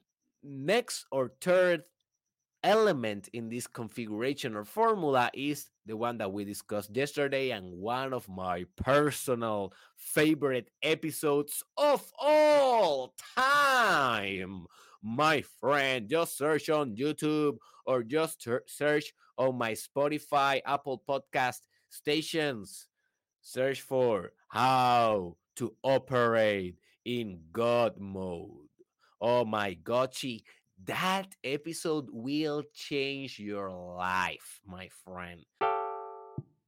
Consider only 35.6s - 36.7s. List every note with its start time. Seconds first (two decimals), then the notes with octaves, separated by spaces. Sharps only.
35.61 G4 A4 C#5 F5 G5